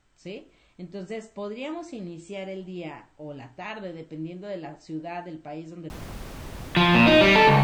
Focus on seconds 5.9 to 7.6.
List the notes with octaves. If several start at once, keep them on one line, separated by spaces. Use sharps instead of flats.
F3
A#2
D#4
G3
A4
C#2